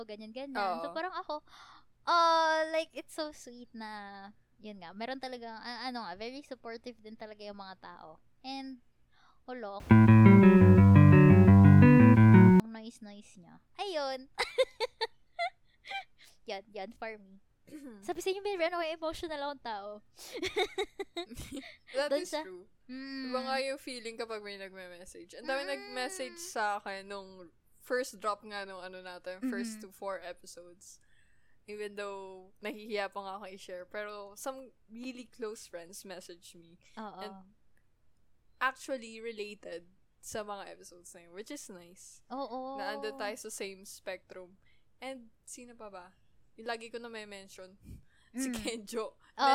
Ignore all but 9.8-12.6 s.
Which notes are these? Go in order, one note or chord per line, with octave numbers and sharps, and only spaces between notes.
A2
A2
G3
F#3
G2
G2
D3
F#3
G2
G2
D3
B3
A2
A2
F#3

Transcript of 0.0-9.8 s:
ganyan, ganyan. Oo. So parang ako, uh, like, it's so sweet na, yun nga, meron talaga, ah, ano nga, very supportive din talaga yung mga tao. And, Olo,